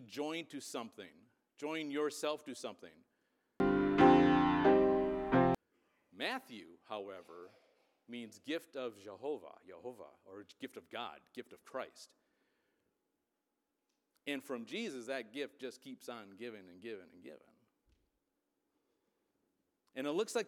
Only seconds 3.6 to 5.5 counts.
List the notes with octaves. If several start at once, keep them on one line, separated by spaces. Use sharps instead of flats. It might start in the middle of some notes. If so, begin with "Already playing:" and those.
Already playing: G2 D3 G3 C4 F4
F2 D3 F3 C4 G4
G3 C4 D#4 G4
C3 F3 C4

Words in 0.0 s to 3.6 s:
joined to something, join yourself to something.